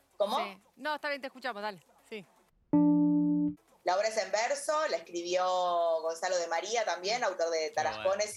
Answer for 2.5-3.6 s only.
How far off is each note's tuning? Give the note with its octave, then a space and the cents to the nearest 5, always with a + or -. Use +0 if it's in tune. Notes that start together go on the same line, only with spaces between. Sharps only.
F3 +0 D4 +0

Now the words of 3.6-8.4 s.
La obra es en verso, la escribió Gonzalo de María también, autor de Tarascones